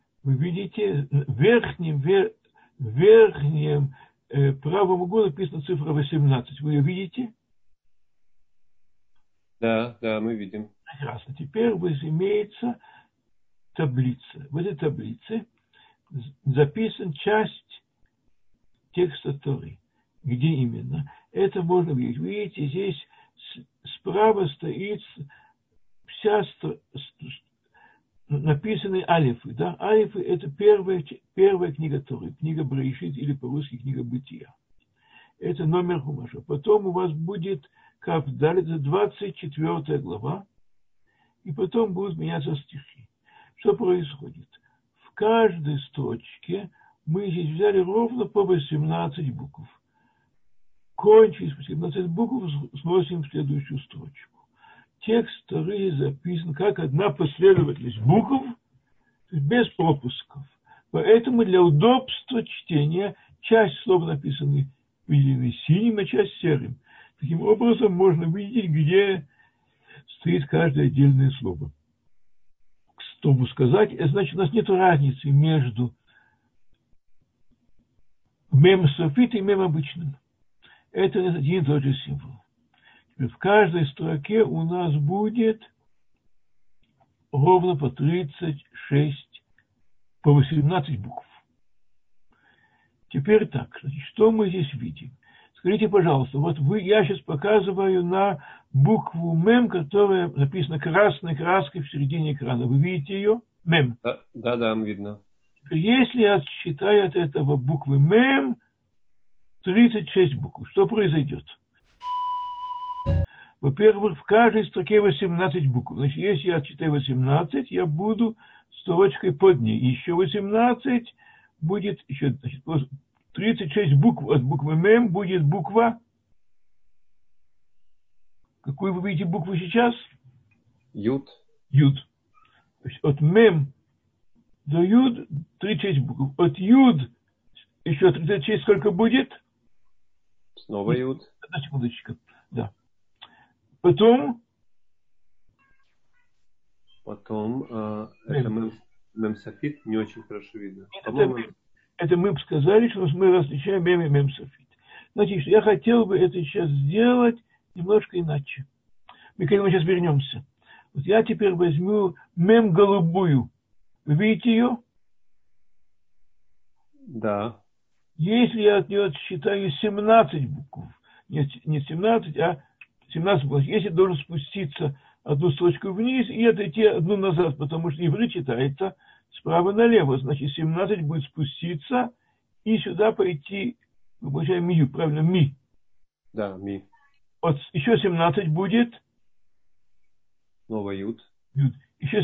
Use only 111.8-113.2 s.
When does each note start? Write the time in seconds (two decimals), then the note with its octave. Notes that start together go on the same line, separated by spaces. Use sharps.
112.02 B5
113.06 A#1 F2 D#3 C#5